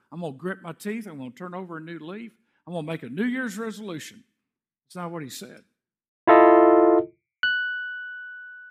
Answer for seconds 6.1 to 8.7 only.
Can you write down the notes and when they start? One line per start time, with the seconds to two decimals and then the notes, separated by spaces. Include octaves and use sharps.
6.27 E4 F4 A4 D#5
7.43 F#6